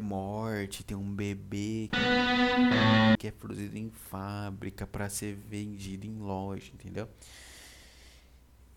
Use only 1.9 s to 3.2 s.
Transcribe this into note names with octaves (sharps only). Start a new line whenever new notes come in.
B3
A2